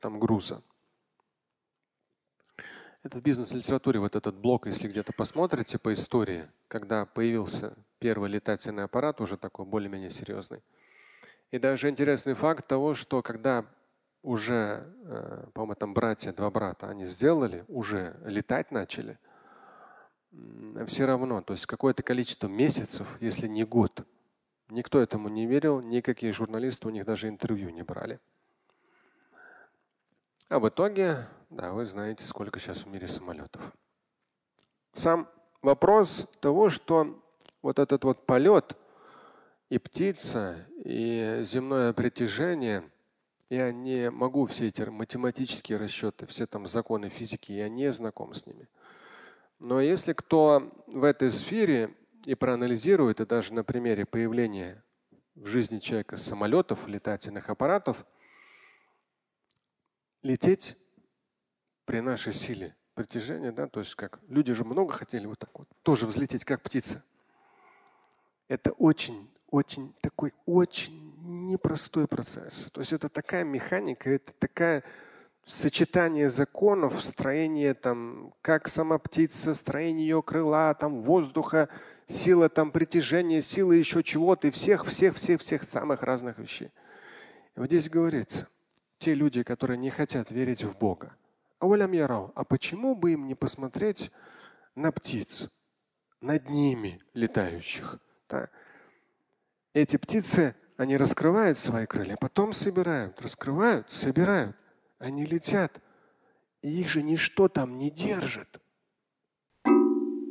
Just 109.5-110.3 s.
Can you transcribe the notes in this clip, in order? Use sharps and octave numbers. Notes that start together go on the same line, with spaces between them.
A#3 C#4 D4 F4 F#4